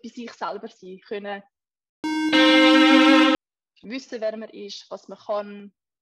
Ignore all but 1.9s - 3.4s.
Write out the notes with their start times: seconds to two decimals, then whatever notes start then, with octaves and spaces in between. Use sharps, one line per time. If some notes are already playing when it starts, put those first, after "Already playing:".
2.04 D#4
2.33 C4 D#4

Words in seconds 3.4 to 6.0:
wissen, wer man ist, was man kann